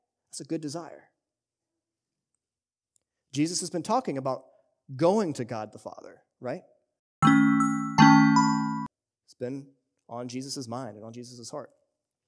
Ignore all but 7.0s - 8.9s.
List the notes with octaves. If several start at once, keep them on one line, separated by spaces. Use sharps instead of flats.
D#3 A3 C#4 E6
E6
D#3 A3 C#4 A5
B5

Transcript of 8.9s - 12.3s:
It's been on Jesus' mind and on Jesus' heart.